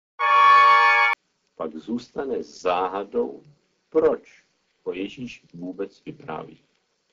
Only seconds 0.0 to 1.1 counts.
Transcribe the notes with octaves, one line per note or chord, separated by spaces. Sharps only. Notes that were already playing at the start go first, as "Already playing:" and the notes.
A#4 D5 G#5 C#6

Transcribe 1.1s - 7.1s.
pak zůstane záhadou, proč to Ježíš vůbec vypráví.